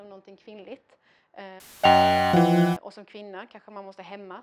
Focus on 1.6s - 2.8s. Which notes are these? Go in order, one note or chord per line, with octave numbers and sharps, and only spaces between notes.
F#2 D#5 F#5 G5 F7
E3 F3 E4 F4 F#5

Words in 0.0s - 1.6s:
någonting kvinnligt. Eh,